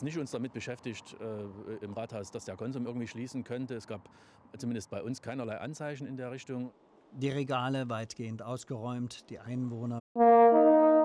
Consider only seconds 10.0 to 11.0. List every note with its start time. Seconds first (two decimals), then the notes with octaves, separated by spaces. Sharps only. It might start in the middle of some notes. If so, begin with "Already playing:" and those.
10.18 A#3
10.53 D#4